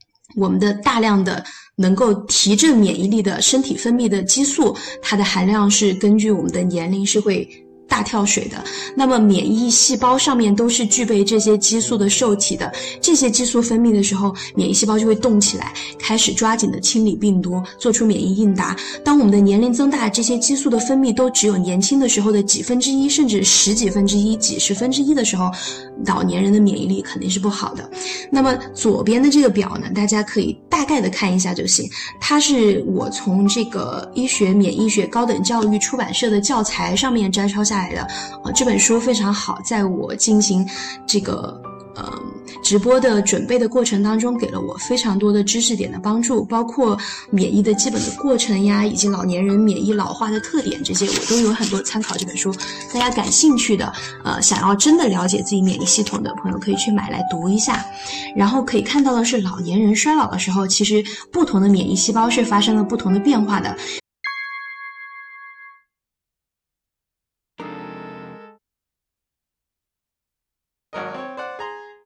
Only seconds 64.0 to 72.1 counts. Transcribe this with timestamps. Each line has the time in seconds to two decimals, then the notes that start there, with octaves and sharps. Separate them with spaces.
64.24 C#6 G#6 C7
67.60 F2 C3 G#3 D4 D#4 F4 A4 A#4
70.93 G#1 F#3 A#4 D#5
71.14 C4 C#5
71.37 C5 D5 F#5
71.59 G#4 A#5 C6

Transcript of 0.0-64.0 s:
我们的大量的。能够提振免疫力的身体分泌的激素，它的含量是根据我们的年龄是会。大跳水的，那么免疫细胞上面都是具备这些激素的受体的。这些激素分泌的时候，免疫细胞就会动起来，开始抓紧的清理病毒，做出免疫应答。当我们的年龄增大，这些激素的分泌都只有年轻的时候的几分之一，甚至十几分之一、几十分之一的时候，老年人的免疫力肯定是不好的。那么左边的这个表呢，大家可以大概的看一下就行。它是我从这个医学免疫学高等教育出版社的教材上面摘抄下。来的，啊，这本书非常好，在我进行这个嗯直播的准备的过程当中，给了我非常多的知识点的帮助，包括免疫的基本的过程呀，以及老年人免疫老化的特点这些，我都有很多参考这本书。大家感兴趣的，呃，想要真的了解自己免疫系统的朋友，可以去买来读一下。然后可以看到的是，老年人衰老的时候，其实不同的免疫细胞是发生了不同的变化的。